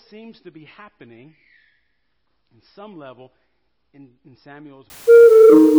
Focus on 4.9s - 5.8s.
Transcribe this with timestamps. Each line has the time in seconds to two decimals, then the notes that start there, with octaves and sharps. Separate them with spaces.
5.08 A#4
5.29 A4
5.51 D#4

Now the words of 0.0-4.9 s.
seems to be happening in some level in, in Samuel's